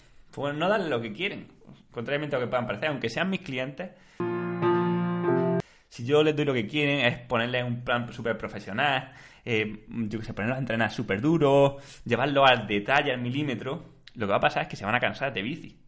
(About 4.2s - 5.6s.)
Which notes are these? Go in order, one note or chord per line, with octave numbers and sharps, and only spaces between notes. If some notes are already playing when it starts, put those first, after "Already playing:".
Already playing: A#2 F3 F4
A#2 F3
C3 F3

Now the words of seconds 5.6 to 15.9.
Si yo les doy lo que quieren es ponerles un plan súper profesional, eh, yo que sé, ponerlos a entrenar súper duro, llevarlo al detalle, al milímetro, lo que va a pasar es que se van a cansar de bici.